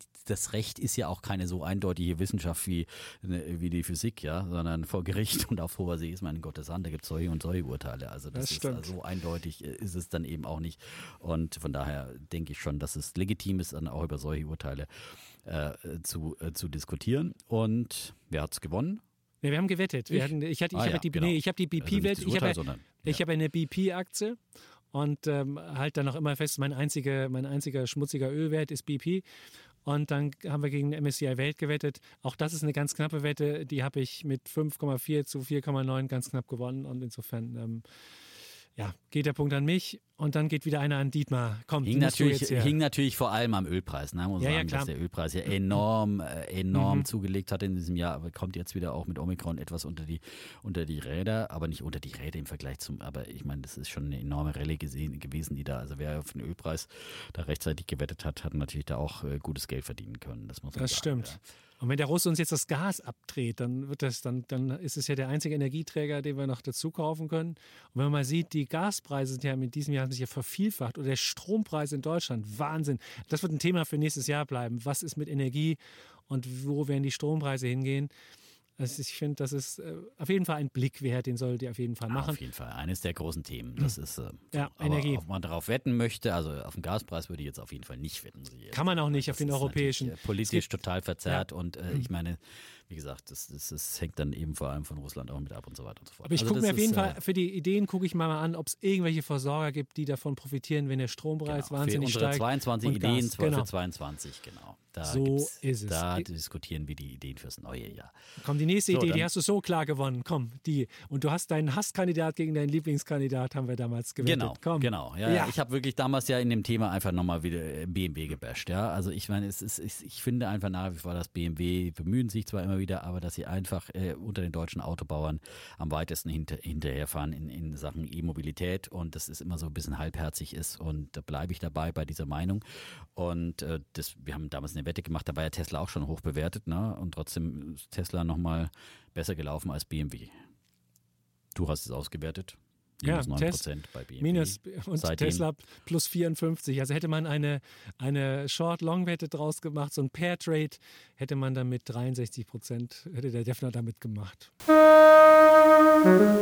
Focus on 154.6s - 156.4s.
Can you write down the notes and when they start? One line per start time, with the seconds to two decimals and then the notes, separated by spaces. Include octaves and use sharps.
154.69 D#4
156.05 F#3
156.19 G#3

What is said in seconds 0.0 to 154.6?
das Recht ist ja auch keine so eindeutige Wissenschaft wie, ne, wie die Physik, ja, sondern vor Gericht und auf hoher See ist man Gottes Hand, da gibt es solche und solche Urteile, also das, Das ist also so eindeutig äh, ist es dann eben auch nicht. Und von daher denke ich schon, dass es legitim ist, dann auch über solche Urteile äh, zu, äh, zu diskutieren. Und wer hat's gewonnen? Nee, wir haben gewettet. Wir Ich? hatten, ich hatte, ich Ah habe ja, die, genau. nee, ich habe die Also BP-Wette. das ich habe, ich ja. habe eine BP-Aktie und ähm, halt dann auch immer fest, mein einziger, mein einziger schmutziger Ölwert ist BP. Und dann haben wir gegen MSCI Welt gewettet. Auch das ist eine ganz knappe Wette. Die habe ich mit 5,4 zu 4,9 ganz knapp gewonnen. Und insofern, ähm, ja, geht der Punkt an mich. und dann geht wieder einer an Dietmar. Komm, hing natürlich, hing natürlich vor allem am Ölpreis. Ne? Muss ja, sagen, ja, dass der Ölpreis ja enorm, äh, enorm mhm. zugelegt hat in diesem Jahr, aber kommt jetzt wieder auch mit Omikron etwas unter die, unter die Räder, aber nicht unter die Räder im Vergleich zum, aber ich meine, das ist schon eine enorme Rallye gesehen, gewesen, die da, also wer auf den Ölpreis da rechtzeitig gewettet hat, hat natürlich da auch äh, gutes Geld verdienen können. Das muss man das sagen. Das stimmt. Ja. Und wenn der Russe uns jetzt das Gas abdreht, dann wird das, dann, dann ist es ja der einzige Energieträger, den wir noch dazu kaufen können. Und wenn man mal sieht, die Gaspreise sind ja in diesem Jahr sich ja vervielfacht oder der Strompreis in Deutschland, Wahnsinn. Das wird ein Thema für nächstes Jahr bleiben. Was ist mit Energie und wo werden die Strompreise hingehen? Also ich finde, das ist äh, auf jeden Fall ein Blick wert, den solltet ihr auf jeden Fall machen. Auf jeden Fall, eines der großen Themen. Das ist, äh, ja, Energie. Ob man darauf wetten möchte, also auf den Gaspreis würde ich jetzt auf jeden Fall nicht wetten. Kann man auch nicht das auf den europäischen. Politisch total verzerrt ja. und äh, ich meine, wie gesagt, das, das, das, hängt dann eben vor allem von Russland auch mit ab und so weiter und so fort. Aber ich also gucke mir auf jeden ist, Fall, äh, für die Ideen gucke ich mal an, ob es irgendwelche Versorger gibt, die davon profitieren, wenn der Strompreis genau, wahnsinnig für unsere steigt. 22 Ideen, Gas. genau. für 22, genau. Da so ist es. Da diskutieren wir die Ideen fürs neue Jahr. Komm, die nächste so, Idee, die hast du so klar gewonnen. Komm, die. Und du hast deinen Hasskandidat gegen deinen Lieblingskandidat, haben wir damals gewettet. Genau, Komm. genau. Ja, ja. Ich habe wirklich damals ja in dem Thema einfach nochmal wieder BMW gebasht. Ja, also ich meine, es ist, ich finde einfach nach wie vor, dass BMW bemühen sich zwar immer wieder, aber dass sie einfach äh, unter den deutschen Autobauern am weitesten hinter, hinterherfahren in, in Sachen E-Mobilität und das ist immer so ein bisschen halbherzig ist und da bleibe ich dabei bei dieser Meinung. Und äh, das, wir haben damals eine Wette gemacht, da war ja Tesla auch schon hoch bewertet, ne? Und trotzdem ist Tesla nochmal besser gelaufen als BMW. Du hast es ausgewertet. Minus ja, 9% Tes bei BMW. Minus und Seitdem. Tesla plus 54. Also hätte man eine, eine Short-Long-Wette draus gemacht, so ein Pair-Trade, hätte man dann mit 63 Prozent, hätte der Defner damit gemacht.